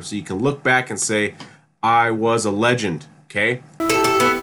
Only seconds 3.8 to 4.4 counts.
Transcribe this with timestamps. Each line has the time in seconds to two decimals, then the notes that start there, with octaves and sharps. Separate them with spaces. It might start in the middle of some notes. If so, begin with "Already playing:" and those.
Already playing: E4
3.90 A4
3.95 G4
4.04 A4
4.15 G4
4.20 B3